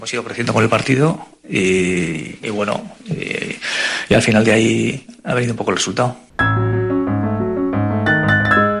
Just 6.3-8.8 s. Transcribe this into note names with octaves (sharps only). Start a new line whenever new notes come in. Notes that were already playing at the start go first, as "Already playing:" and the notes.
A1 E6 G#6
F#3
F#3
C#4
G#2
A3
F#3
C#4
G#2
A3
D#3 F#6 A6
G#2
F#6 A6
G#2
A6
E6 G#6
G#3